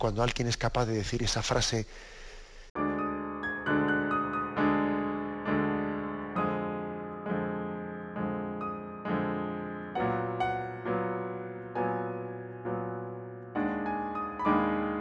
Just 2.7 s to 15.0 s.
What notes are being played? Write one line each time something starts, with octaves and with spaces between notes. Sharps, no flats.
D2 D3 G#3 D4 D6
D#6
G#6
D2 D3 G#3 D4 F#6
F#6
D#6
D#6
D2 D3 G#3 D4
D2 D3 G#3 D4
F2 D3 G#3 D#6
F2 D3 G#3
F2 D3 G#3
D#6
F2 D3 G#3
A#2 F#3 B3 F#5
F#5
A#2 F#3 B3
A#2 F#3 B3 G#5
A#2 F#3 B3
D#2 D#3 G#3 D4 F#5
G#5
D#6
B5
D#2 D#3 G#3 D4 D6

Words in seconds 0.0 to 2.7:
cuando alguien es capaz de decir esa frase